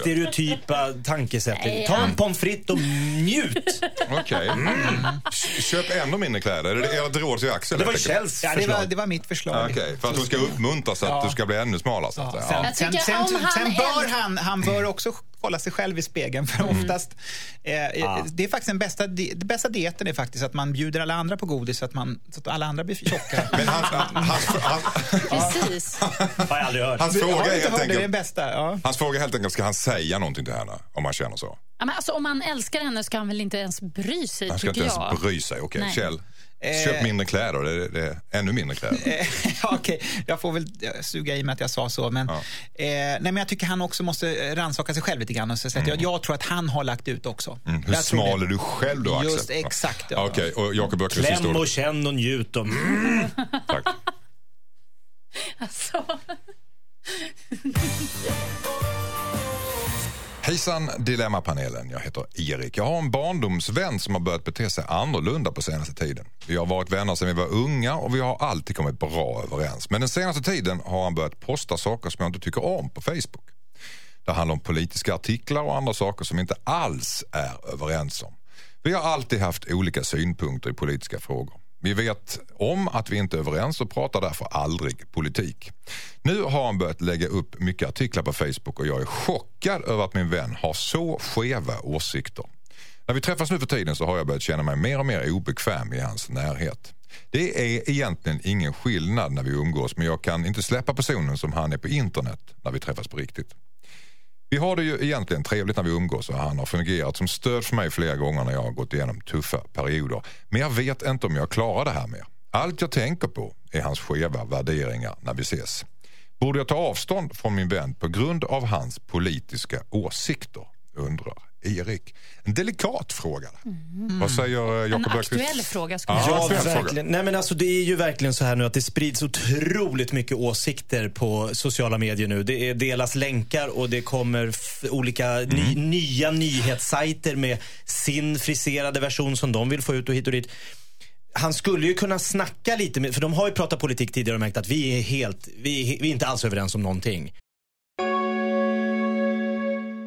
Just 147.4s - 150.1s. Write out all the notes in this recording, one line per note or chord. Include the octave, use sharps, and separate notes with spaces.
A3 F#4 C#5 F#5 C#6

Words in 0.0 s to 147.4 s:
stereotypa tankesättet. Nej, Ta en han- pommes frites och njut. Okej. Köp ännu mindre kläder. Är det ert råd till Axel? Det var? Kjells Ja, det, var, förslag. det var mitt förslag. Okej, för att du ska uppmuntras så att Ja. du ska bli ännu smalare. Så att säga. Sen, Ja. Sen, tycker sen, han sen bör han, han bör också kolla sig själv i spegeln. För oftast, eh, det är faktiskt den bästa, det bästa dieten är faktiskt att man bjuder alla andra på godis så att, man, så att alla andra blir för tjocka. Men hans, hans, hans, Precis. Har jag aldrig hört. hans, Har fråga är helt hört det? Den enkelt, bästa. Ja. hans fråga är helt enkelt, ska han säga någonting till henne om han känner så? Ja, men alltså, om man älskar henne ska han väl inte ens bry sig, Han ska inte jag. ens bry sig. Okej, Nej. Kjell. Köp mindre kläder, det är, det är ännu mindre kläder. Eh, Okej, jag får väl eh, suga i mig att jag sa så. Men, Ja. eh, nej, men jag tycker han också måste rannsaka sig själv lite grann. Och så att jag, jag tror att han har lagt ut också. Mm. Hur Jag smal det. är du själv då Axel? Just exakt, ja. Okej, och Jakob Öqvists Kläm historia. och känn och njut. Och... Tack. Alltså. Hejsan Dilemmapanelen, jag heter Erik. Jag har en barndomsvän som har börjat bete sig annorlunda på senaste tiden. Vi har varit vänner sedan vi var unga och vi har alltid kommit bra överens. Men den senaste tiden har han börjat posta saker som jag inte tycker om på Facebook. Det handlar om politiska artiklar och andra saker som vi inte alls är överens om. Vi har alltid haft olika synpunkter i politiska frågor. Vi vet om att vi inte är överens och pratar därför aldrig politik. Nu har han börjat lägga upp mycket artiklar på Facebook och jag är chockad över att min vän har så skeva åsikter. När vi träffas nu för tiden så har jag börjat känna mig mer och mer obekväm i hans närhet. Det är egentligen ingen skillnad när vi umgås men jag kan inte släppa personen som han är på internet när vi träffas på riktigt. Vi har det ju egentligen trevligt när vi umgås och han har fungerat som stöd för mig flera gånger när jag har gått igenom tuffa perioder. Men jag vet inte om jag klarar det här mer. Allt jag tänker på är hans skeva värderingar när vi ses. Borde jag ta avstånd från min vän på grund av hans politiska åsikter? Undrar Erik. En delikat fråga. Vad säger eh, En Jakob Öqvist? aktuell fråga skulle Ja, jag Ja, aktuell fråga. verkligen. Nej, men alltså, det är ju verkligen så här nu att det sprids otroligt mycket åsikter på sociala medier nu. Det är, delas länkar och det kommer olika ny, nya nyhetssajter med sin friserade version som de vill få ut och hit och dit. Han skulle ju kunna snacka lite med, för de har ju pratat politik tidigare och märkt att vi är helt, vi är, vi är inte alls överens om någonting.